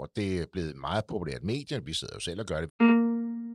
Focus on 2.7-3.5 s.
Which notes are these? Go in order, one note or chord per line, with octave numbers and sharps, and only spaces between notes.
A#3